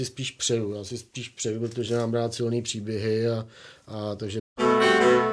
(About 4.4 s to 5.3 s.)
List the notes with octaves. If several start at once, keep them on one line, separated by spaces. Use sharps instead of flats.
B2 A3
G3 C4 F#4
B2 A3